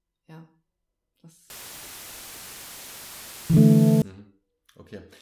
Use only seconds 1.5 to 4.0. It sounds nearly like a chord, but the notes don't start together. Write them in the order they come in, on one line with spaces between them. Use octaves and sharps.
E3 D3 A3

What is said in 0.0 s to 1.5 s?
Ja, das.